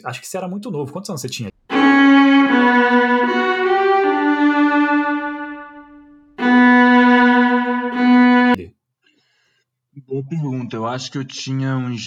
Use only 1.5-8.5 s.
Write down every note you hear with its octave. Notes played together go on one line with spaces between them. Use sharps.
C#4
B3
F#4
G4
D4
B3
B3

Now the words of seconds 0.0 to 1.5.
Acho que você era muito novo. Quantos anos você tinha